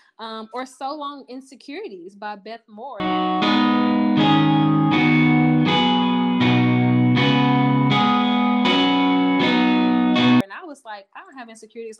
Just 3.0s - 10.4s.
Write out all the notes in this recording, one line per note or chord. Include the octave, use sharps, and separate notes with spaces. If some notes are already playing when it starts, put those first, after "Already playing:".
Already playing: F#3 D#4 F#4
G#3 B3 D#4 B4
D#3 G#3 C#4 G#4
D#3 B3 F#4 B4
F#3 B3 G#4 B4
B2 F#3 D#4 F#4 B4
C#3 G#3 B3 F#4 B4
G#3 B3 G#4
F#3 C#4 F#4 B4
F#3 B3 D#4
B2 B3 D#4 F#4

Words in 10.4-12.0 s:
And I was like, I don't have insecurities.